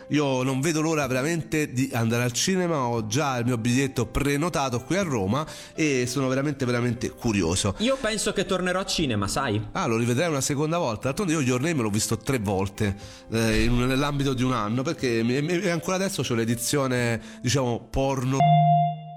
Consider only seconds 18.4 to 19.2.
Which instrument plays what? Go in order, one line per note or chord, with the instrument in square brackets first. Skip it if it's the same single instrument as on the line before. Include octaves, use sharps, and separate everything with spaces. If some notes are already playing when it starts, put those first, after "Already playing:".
Already playing: [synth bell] D#3 F5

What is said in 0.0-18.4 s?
Io non vedo l'ora veramente di andare al cinema, ho già il mio biglietto prenotato qui a Roma e sono veramente veramente curioso. Io penso che tornerò a cinema, sai? Ah, lo rivedrei una seconda volta. D'altronde io Your Name l'ho visto tre volte eh, in- nell'ambito di un anno perché mi- mi- ancora adesso c'ho l'edizione, diciamo, porno